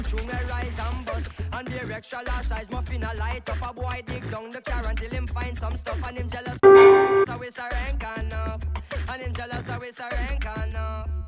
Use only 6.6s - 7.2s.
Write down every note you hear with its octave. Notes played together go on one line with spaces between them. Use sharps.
G4